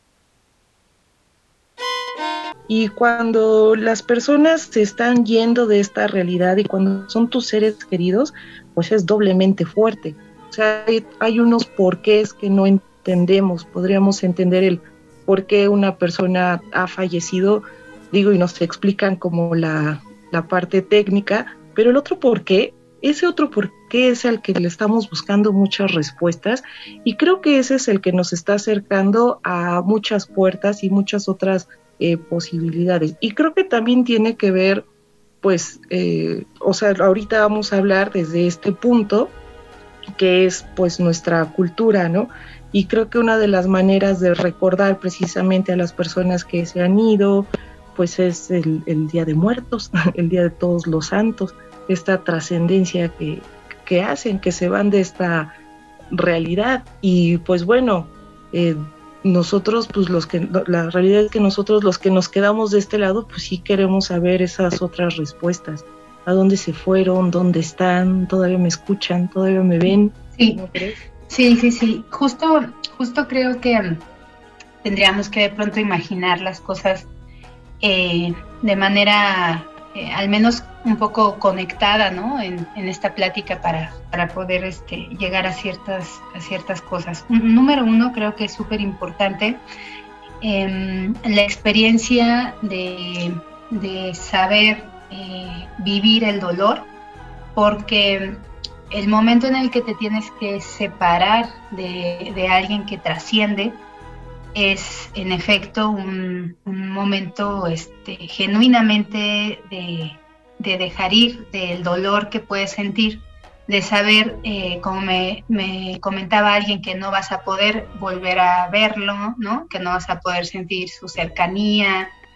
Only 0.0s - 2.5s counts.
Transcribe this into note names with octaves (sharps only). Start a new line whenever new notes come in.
B4 C6
D#4 F4